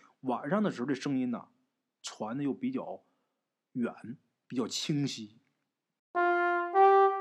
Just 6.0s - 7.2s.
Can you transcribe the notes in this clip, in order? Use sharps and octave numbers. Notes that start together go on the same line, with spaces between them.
F4
G4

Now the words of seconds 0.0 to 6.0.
晚上的时候这声音呐，传的又比较远，比较清晰。